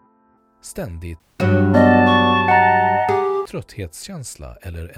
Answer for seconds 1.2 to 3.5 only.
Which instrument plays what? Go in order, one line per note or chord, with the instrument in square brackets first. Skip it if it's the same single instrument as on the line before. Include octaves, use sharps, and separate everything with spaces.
[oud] G2 F#3 F#4
[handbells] B3 D5 [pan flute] D#5 [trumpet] A5
[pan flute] C#6
[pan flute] D#5 [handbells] F#5 A#5
[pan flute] G4 [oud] G#4